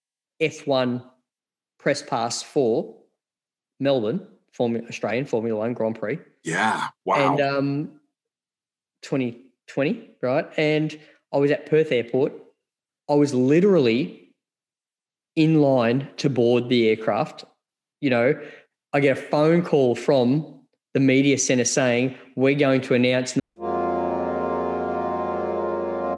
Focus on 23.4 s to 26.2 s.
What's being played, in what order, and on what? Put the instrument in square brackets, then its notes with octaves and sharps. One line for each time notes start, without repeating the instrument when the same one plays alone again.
[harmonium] F2 F#3 G#3 A#3 F4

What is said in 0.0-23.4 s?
F1 press pass for Melbourne Formula Australian Formula One Grand Prix Yeah. Wow. and um 2020 right and I was at Perth Airport I was literally in line to board the aircraft. You know, I get a phone call from the media center saying, We're going to announce in